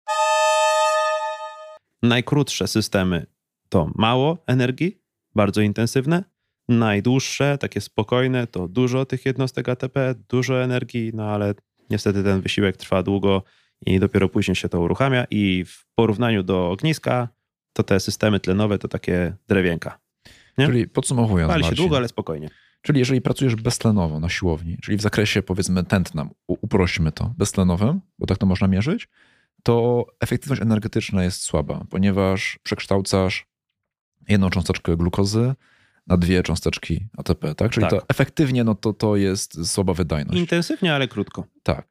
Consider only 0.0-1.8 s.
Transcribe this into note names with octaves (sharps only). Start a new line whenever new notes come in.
D#5 A5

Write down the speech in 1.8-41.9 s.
najkrótsze systemy to mało energii, bardzo intensywne, najdłuższe, takie spokojne, to dużo tych jednostek ATP, dużo energii, no ale niestety ten wysiłek trwa długo i dopiero później się to uruchamia i w porównaniu do ogniska to te systemy tlenowe to takie drewienka. Nie? Czyli podsumowując, Pali się Marcin, długo, ale spokojnie. czyli jeżeli pracujesz beztlenowo na siłowni, czyli w zakresie powiedzmy tętna, u- uprośćmy to, beztlenowym, bo tak to można mierzyć, to efektywność energetyczna jest słaba, ponieważ przekształcasz jedną cząsteczkę glukozy na dwie cząsteczki ATP, tak? Czyli Tak. to efektywnie no to, to jest słaba wydajność. Intensywnie, ale krótko. Tak.